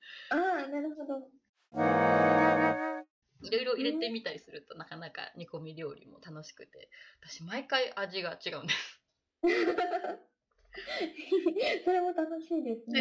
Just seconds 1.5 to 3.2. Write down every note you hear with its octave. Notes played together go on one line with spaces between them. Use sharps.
G#2 E3 A#3 D#4 C#5 F#5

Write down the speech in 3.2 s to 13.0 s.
いろいろ入れてみたりすると、なかなか煮込み料理も楽しくて、私毎回味が違うんです。それも楽しいですね。